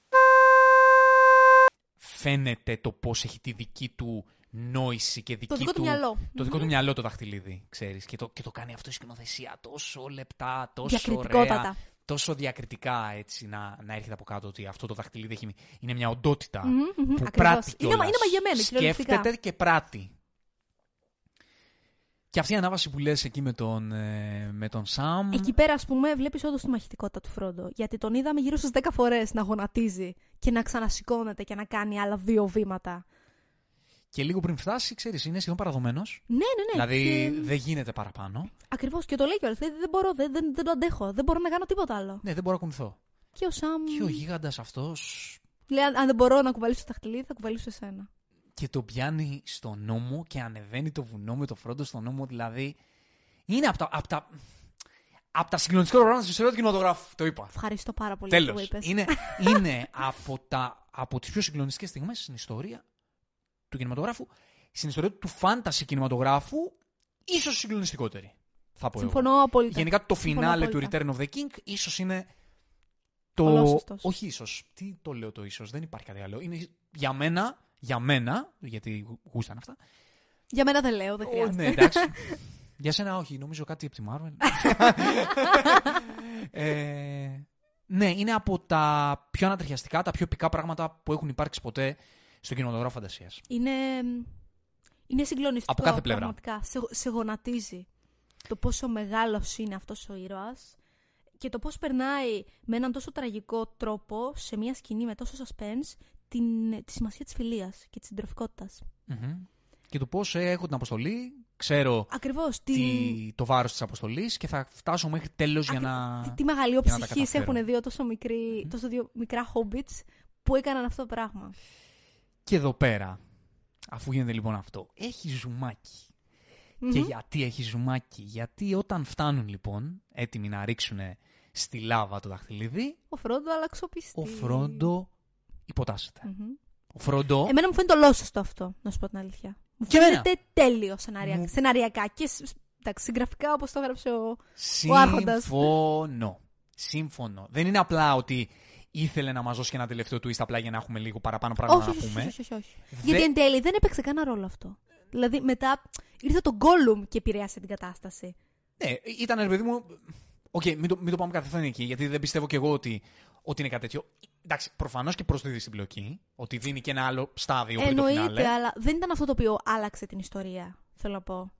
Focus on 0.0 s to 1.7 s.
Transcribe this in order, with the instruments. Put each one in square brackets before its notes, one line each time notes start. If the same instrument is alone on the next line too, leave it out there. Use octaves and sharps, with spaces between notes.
[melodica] C5